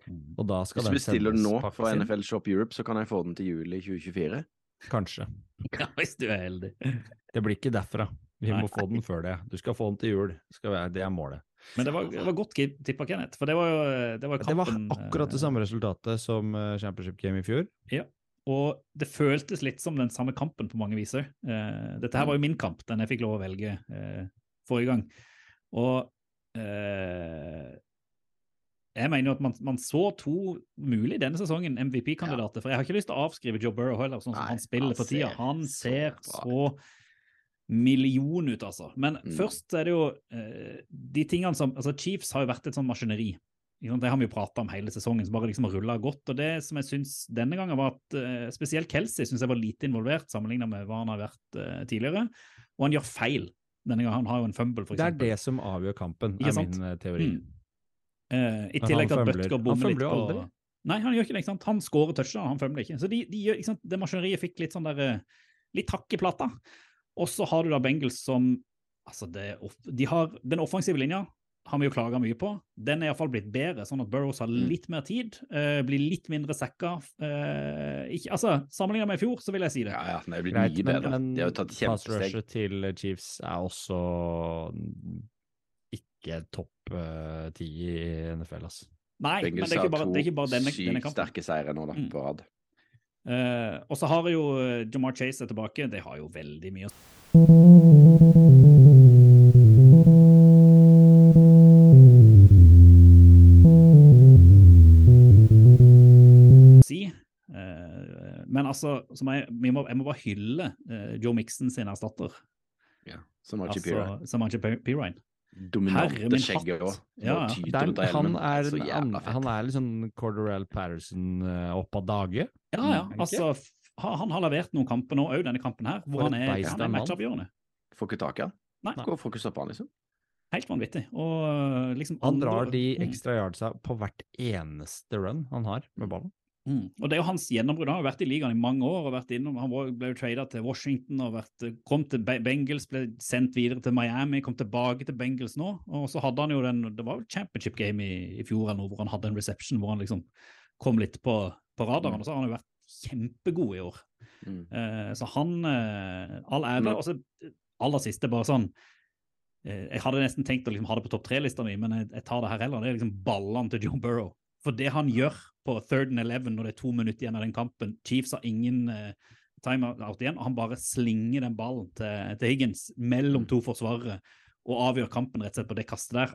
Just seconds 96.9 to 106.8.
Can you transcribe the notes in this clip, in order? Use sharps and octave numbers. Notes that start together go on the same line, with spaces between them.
E3
E3
F3
E3
D3
E3
E3
E3
C3
D3
C3
D3
C3
B2
B2
A2
C3
E3
E3
E3
C3
B2
A2
G2
G2
F2
E2
F2
E3
D3
B2
C3
F2
G2
F2
E2
B2
G2
A2
A2
B2
B2
C3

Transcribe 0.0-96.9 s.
Og da skal Hvis vi bestiller den nå for fra. NFL Shop Europe, så kan jeg få den til juli 2024. Kanskje. Ja, hvis du er heldig. Det blir ikke derfra. Vi Nei. må få den før det. Du skal få den til jul. Det er målet. Men det var, det var godt tippa, Kenneth. For det var jo det var Det var akkurat det samme resultatet som eh, Championship Game i fjor. Ja, Og det føltes litt som den samme kampen på mange viser. Eh, dette her var jo min kamp, den jeg fikk lov å velge eh, forrige gang. Og eh, jeg mener jo at man, man så to mulig denne sesongen MVP-kandidater. For jeg har ikke lyst til å avskrive Joe Burrow heller, sånn som Nei, han spiller han for tida. Han ser så, så million ut, altså. Men Mm. først er det jo eh, de tingene som altså Chiefs har jo vært et sånn maskineri. Det har vi jo prata om hele sesongen, som bare liksom har rulla godt. Og det som jeg syns denne gangen var at eh, spesielt Kelsey synes jeg var lite involvert sammenlignet med hva han har vært eh, tidligere. Og han gjør feil denne gangen. Han har jo en fumble, f.eks. Det er det som avgjør kampen, er min teori. Mm. Uh, I tillegg til at. Butker bommer litt på aldri. Nei, han gjør ikke det. ikke sant? Han skårer touchdown, han fumbler ikke. Så de, de ikke sant? det maskineriet fikk litt sånn der Litt hakk i plata. Og så har du da Bengals som Altså, det, de har Den offensive linja har vi jo klaga mye på. Den er iallfall blitt bedre, sånn at Burrows har Mm. litt mer tid. Uh, blir litt mindre sekka. Uh, ikke, altså, Sammenlignet med i fjor, så vil jeg si det. Ja, ja, den er blitt mye bedre. men De har jo tatt pass kjempesteg. rushet til Chiefs er også ikke topp eh, ti i NFL, altså. Nei, men Bengals det er ikke bare, det er ikke bare denne, to denne sykt sterke seire nå, da, Mm. på rad. Eh, og så har jo eh, Jamar Chase er tilbake, det har jo veldig mye